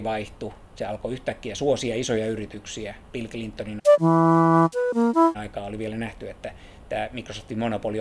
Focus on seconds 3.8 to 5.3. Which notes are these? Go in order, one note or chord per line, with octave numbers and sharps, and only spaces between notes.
D5
E3
B4
A#3
E4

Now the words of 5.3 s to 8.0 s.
aikaa oli vielä nähty, että tämä Microsoftin monopoli